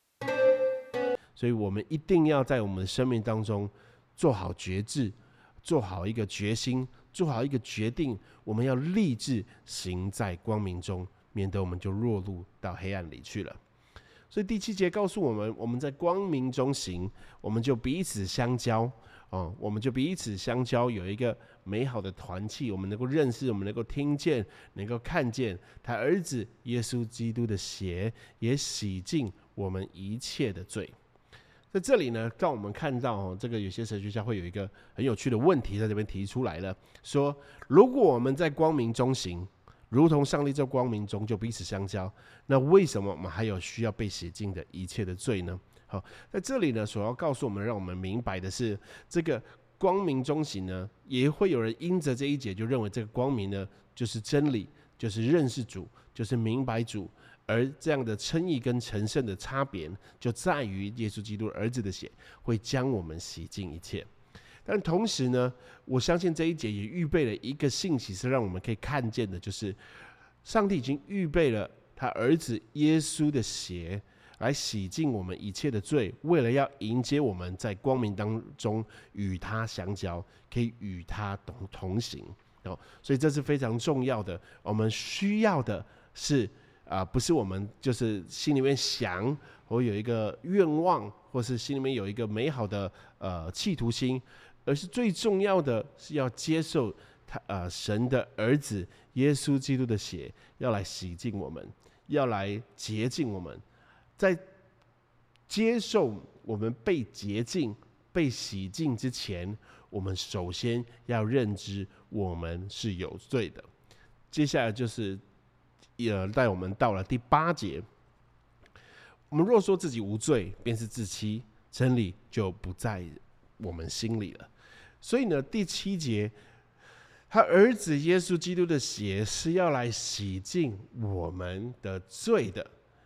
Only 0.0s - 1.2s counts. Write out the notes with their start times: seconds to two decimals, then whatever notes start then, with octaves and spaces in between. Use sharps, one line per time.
0.21 C#4
0.28 C4 D4
0.94 B3 C#4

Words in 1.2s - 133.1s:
所以，我们一定要在我们的生命当中做好觉志，做好一个决心，做好一个决定。我们要立志行在光明中，免得我们就落入到黑暗里去了。所以第七节告诉我们，我们在光明中行，我们就彼此相交，哦，我们就彼此相交，有一个美好的团契，我们能够认识，我们能够听见，能够看见他儿子耶稣基督的血，也洗净我们一切的罪。在这里呢，让我们看到哦，这个有些神学家会有一个很有趣的问题在这边提出来了，说如果我们在光明中行。如同上帝在光明中就彼此相交，那为什么我们还有需要被洗净的一切的罪呢？好，在这里呢，所要告诉我们，让我们明白的是，这个光明中行呢，也会有人因着这一节就认为这个光明呢，就是真理，就是认识主，就是明白主，而这样的称义跟成圣的差别，就在于耶稣基督儿子的血会将我们洗净一切。但同时呢，我相信这一节也预备了一个信息，是让我们可以看见的，就是上帝已经预备了他儿子耶稣的血来洗净我们一切的罪，为了要迎接我们在光明当中与他相交，可以与他同同行哦。所以这是非常重要的。我们需要的是啊，不是我们就是心里面想，或有一个愿望，或是心里面有一个美好的呃企图心。而是最重要的是要接受他呃神的儿子耶稣基督的血，要来洗净我们，要来洁净我们。在接受我们被洁净、被洗净之前，我们首先要认知我们是有罪的。接下来就是呃带我们到了第八节。我们若说自己无罪，便是自欺，真理就不在我们心里了。所以呢，第七节，他儿子耶稣基督的血是要来洗净我们的罪的。